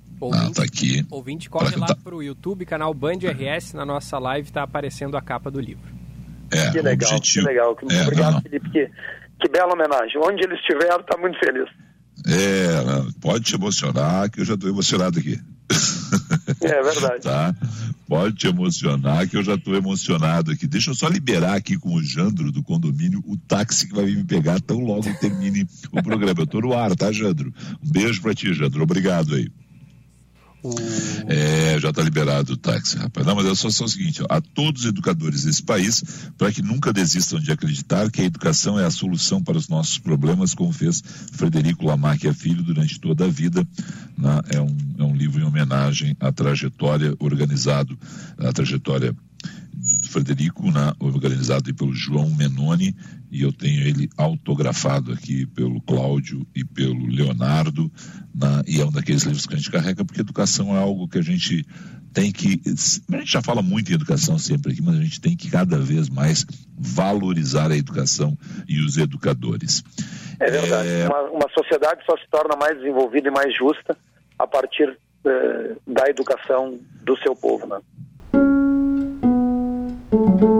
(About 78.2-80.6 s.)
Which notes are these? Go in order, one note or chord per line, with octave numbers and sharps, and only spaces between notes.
C#4
B3
A3
F#3
A3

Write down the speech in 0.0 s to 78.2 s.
Ouvinte, ah, tá aqui. Ouvinte, corre lá para o YouTube, canal Band RS, na nossa live está aparecendo a capa do livro. É, que legal, objetivo... que legal. É, Obrigado, não. Felipe. Que, que bela homenagem. Onde ele estiver, está muito feliz. É, pode te emocionar, que eu já estou emocionado aqui. É verdade. tá? Pode te emocionar, que eu já estou emocionado aqui. Deixa eu só liberar aqui com o Jandro do condomínio o táxi que vai vir me pegar tão logo termine o programa. Eu estou no ar, tá, Jandro? Um beijo para ti, Jandro. Obrigado aí. É, já está liberado o táxi, rapaz. Não, mas a situação é o seguinte: ó, a todos os educadores desse país, para que nunca desistam de acreditar que a educação é a solução para os nossos problemas, como fez Frederico Lamarck Filho durante toda a vida. Né? É, um, é um livro em homenagem à trajetória organizado, à trajetória Frederico, né, organizado pelo João Menoni, e eu tenho ele autografado aqui pelo Cláudio e pelo Leonardo, né? e é um daqueles livros que a gente carrega, porque educação é algo que a gente tem que. A gente já fala muito em educação sempre aqui, mas a gente tem que cada vez mais valorizar a educação e os educadores. É verdade. É... Uma, uma, sociedade só se torna mais desenvolvida e mais justa a partir eh, da educação do seu povo, né?